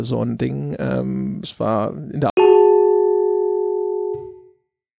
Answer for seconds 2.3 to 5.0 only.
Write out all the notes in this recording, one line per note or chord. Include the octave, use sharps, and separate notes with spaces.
F#4 G#4 A5